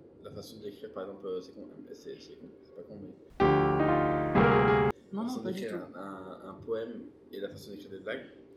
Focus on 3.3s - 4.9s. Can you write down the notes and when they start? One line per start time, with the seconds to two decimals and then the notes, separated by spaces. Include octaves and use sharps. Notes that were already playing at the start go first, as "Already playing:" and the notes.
3.40 D2 D3 F3 G4
3.79 D#4
3.88 F4
4.35 D2 C3 G3 A#3 G#4
4.43 A#4
4.51 G#4
4.59 A#4
4.68 G#4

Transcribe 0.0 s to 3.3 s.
la façon d'écrire, par exemple, euh, c'est con, c'est c'est con, c'est pas con, mais.